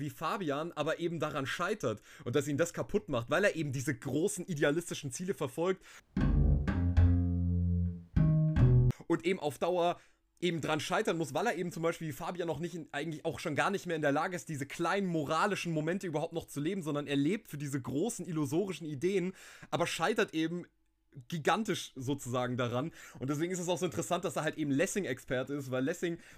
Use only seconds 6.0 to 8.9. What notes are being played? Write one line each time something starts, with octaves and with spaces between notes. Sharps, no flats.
F#1 D2
F2
F2
D#3
D#1 B2